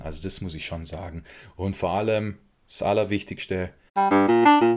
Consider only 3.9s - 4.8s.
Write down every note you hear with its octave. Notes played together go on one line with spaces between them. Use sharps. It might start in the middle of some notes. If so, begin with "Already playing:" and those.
G3
G2
A#2
D4
A#2